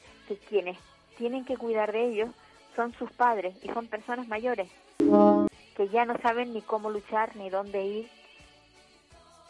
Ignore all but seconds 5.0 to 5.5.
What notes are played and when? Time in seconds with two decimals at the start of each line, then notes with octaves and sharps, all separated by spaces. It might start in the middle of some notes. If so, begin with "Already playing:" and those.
Already playing: D4 E4 G#4
5.09 G#3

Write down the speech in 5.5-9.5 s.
que ya no saben ni cómo luchar ni dónde ir.